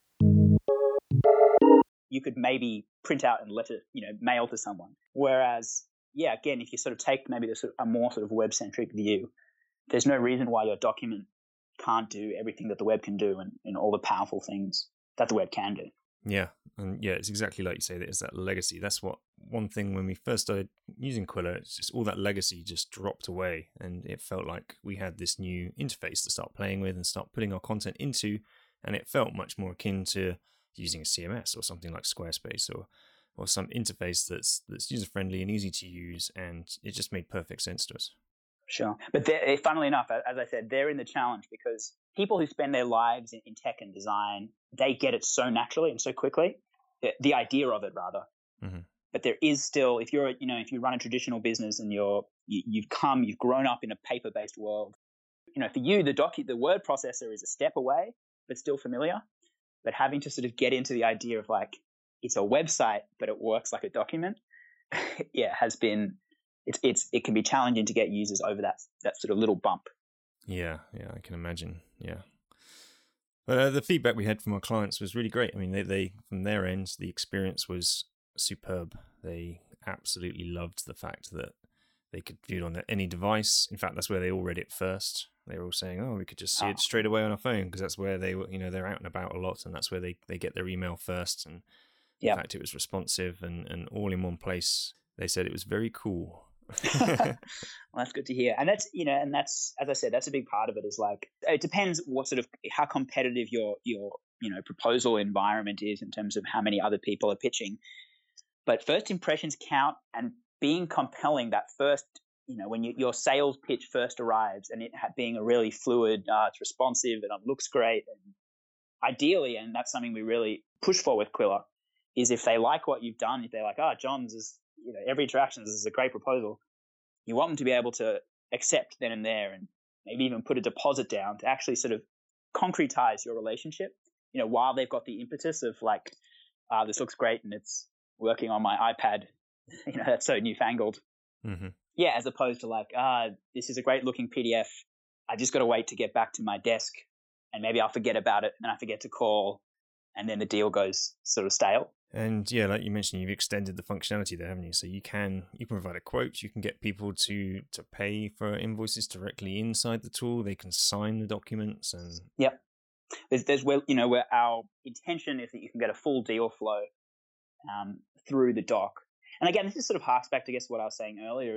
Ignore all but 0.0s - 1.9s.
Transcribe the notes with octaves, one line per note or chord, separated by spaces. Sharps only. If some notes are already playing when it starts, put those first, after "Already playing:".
G2 D#3 G#3
G#4 C#5
A#2 C#3
G#4 A4 D5 E5 F5
C#4 D#4 G#4 A#4 B4 A#5